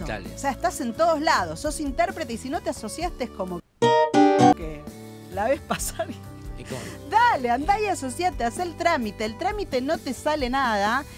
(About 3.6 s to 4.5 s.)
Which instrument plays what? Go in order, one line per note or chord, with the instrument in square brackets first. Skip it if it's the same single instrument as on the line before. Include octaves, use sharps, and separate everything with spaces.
[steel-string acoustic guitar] A#4 D#5
D4 G4 G#4
G2 B3 F#4 G#4 G5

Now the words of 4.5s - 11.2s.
que la ves pasar y Y Dale, andá y asociate, haz el trámite. El trámite no te sale nada.